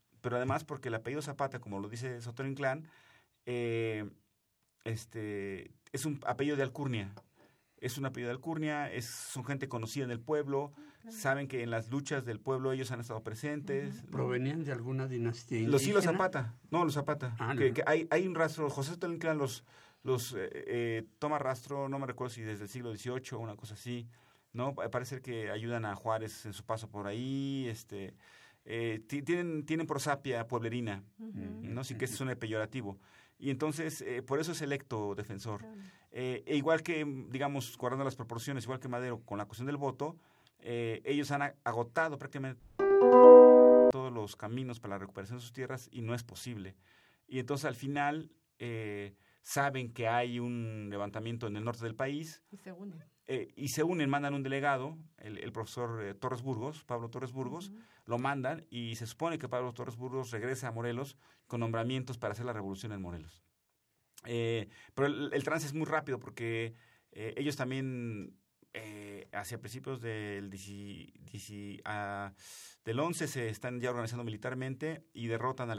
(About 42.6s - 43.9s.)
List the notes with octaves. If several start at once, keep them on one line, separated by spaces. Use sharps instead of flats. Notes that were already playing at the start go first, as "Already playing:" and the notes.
G4
G4
B3
B3
D#4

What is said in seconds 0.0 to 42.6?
pero además porque el apellido Zapata, como lo dice Sotero Inclán, eh, este, es un apellido de alcurnia. Es un apellido de alcurnia, es, son gente conocida en el pueblo, saben que en las luchas del pueblo ellos han estado presentes. ¿Provenían de alguna dinastía indígena? Los hilos Zapata, no, los Zapata. Ah, no. que hay, hay un rastro, José Inclán los, los eh, eh, toma rastro, no me recuerdo si desde el siglo XVIII o una cosa así, ¿no? Pa- Parece que ayudan a Juárez en su paso por ahí, este... eh, ti- tienen, tienen prosapia pueblerina, ¿no? Sí que es un peyorativo. Y entonces, eh, por eso es electo defensor. Eh, e igual que, digamos, guardando las proporciones, igual que Madero con la cuestión del voto, ellos han agotado prácticamente